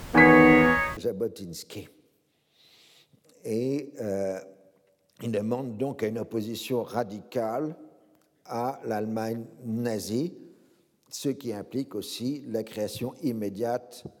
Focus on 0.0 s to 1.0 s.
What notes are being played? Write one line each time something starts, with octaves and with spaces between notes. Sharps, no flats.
E2 D#3 B3 D#4 C#5 B6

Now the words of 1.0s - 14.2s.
Jabotinsky. Et euh, il demande donc une opposition radicale à l'Allemagne nazie, ce qui implique aussi la création immédiate